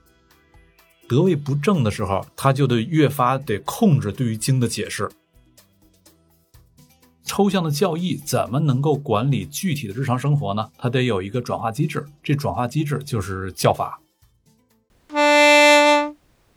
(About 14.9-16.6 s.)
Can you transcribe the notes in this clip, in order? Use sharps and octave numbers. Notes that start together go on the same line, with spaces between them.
D4